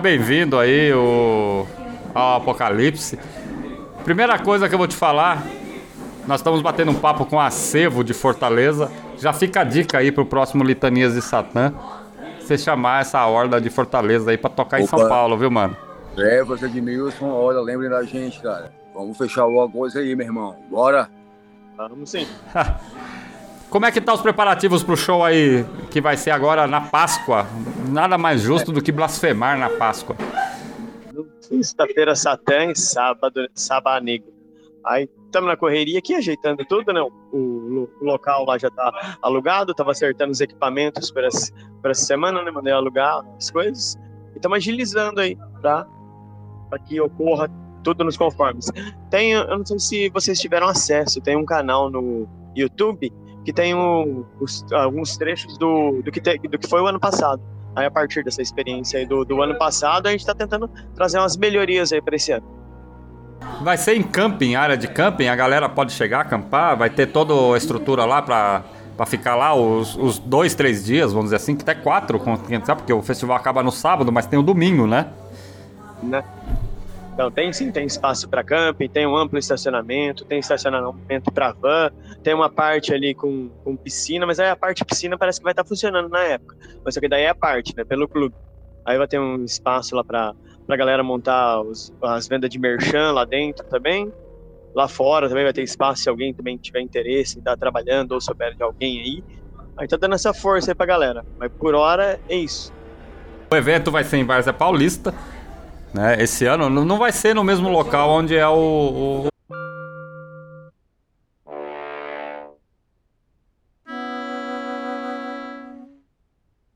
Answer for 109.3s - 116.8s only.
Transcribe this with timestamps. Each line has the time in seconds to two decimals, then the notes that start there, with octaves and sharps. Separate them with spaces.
109.49 D#3 C5 D6 F6
111.47 D2
113.88 B3 C#4 E4